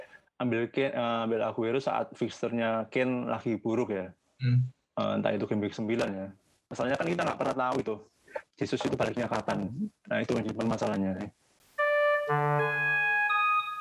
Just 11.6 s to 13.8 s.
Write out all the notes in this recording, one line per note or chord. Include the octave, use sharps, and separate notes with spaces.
D5
D3
G#5
D#6